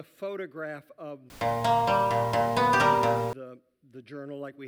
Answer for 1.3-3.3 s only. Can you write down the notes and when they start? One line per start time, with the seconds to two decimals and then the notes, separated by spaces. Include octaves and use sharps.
1.41 A#2
1.64 A#3
1.87 G3
2.11 A#2
2.33 A#2
2.57 B3
2.73 G4
2.80 G3 A#4
3.03 A#2